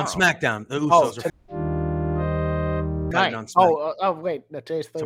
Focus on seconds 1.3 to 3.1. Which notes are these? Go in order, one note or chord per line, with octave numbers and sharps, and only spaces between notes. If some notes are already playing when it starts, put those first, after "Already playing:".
D#2 D#3 G3 D4 F4
C5 D#5